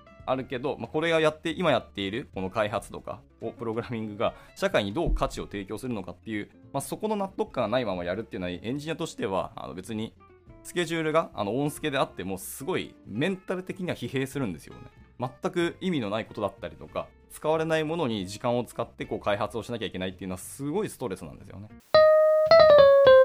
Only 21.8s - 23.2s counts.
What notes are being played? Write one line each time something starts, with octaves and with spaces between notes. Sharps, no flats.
D#5
E5
D#5
D5
C#5
C5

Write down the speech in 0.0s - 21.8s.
あるけど、まあ、これがやって、今やっているこの開発とか、プログラミングが社会にどう価値を提供するのかっていう、まあ、そこの納得感がないままやるっていうのは、エンジニアとしては、あの別に、スケジュールが、あの、オンスケであっても、すごい、メンタル的には疲弊するんですよね。全く意味のないことだったりとか、使われないものに時間を使ってこう開発をしなきゃいけないっていうのはすごいストレスなんですよね。